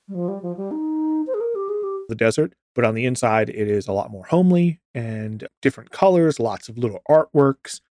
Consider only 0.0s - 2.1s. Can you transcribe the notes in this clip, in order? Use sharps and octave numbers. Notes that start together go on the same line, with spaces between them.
G3
F3
G3
F3
G3
D#4
C5
G#4
A#4
G4
G#4
G4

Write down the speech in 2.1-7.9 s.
the desert. But on the inside, it is a lot more homely and different colors, lots of little artworks.